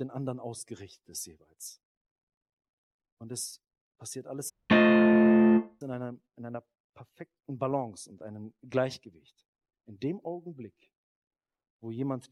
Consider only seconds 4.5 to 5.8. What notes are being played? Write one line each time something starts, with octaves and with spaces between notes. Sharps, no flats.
A3 F4 C5 D#5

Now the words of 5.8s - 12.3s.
in einer, in einer perfekten Balance und einem Gleichgewicht. In dem Augenblick, wo jemand